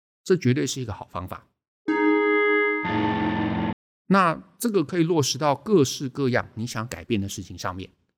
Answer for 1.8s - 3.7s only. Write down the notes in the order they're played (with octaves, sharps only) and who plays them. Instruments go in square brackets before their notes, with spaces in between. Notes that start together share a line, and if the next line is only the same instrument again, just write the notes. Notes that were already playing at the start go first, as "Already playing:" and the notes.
[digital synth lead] D#4 [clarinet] G#4
[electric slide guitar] F2 A2 [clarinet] A5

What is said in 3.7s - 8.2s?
那这个可以落实到各式各样你想改变的事情上面。